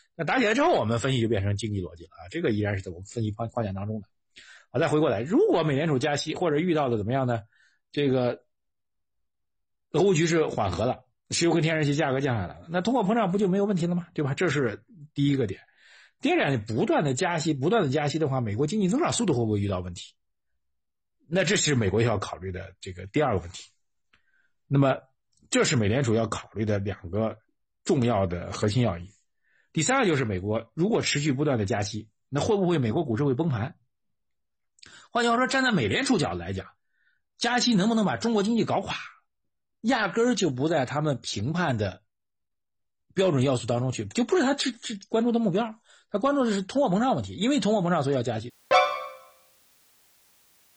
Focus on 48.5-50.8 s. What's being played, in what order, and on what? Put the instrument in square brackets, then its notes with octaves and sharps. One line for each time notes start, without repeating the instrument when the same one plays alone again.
[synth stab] C5 D5 E5 F#5 C#6 D6